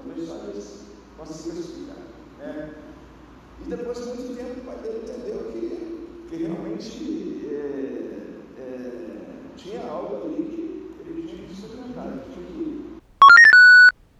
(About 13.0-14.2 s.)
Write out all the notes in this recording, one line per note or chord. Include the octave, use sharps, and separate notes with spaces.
C#6
F6
A#6
A6
F#6